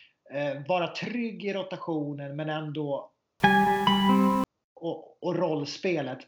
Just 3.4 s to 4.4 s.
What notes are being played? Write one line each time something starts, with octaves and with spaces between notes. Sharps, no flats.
G3 G#5
G3
G3 B5
C4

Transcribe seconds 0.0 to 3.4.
eh, vara trygg i rotationen men ändå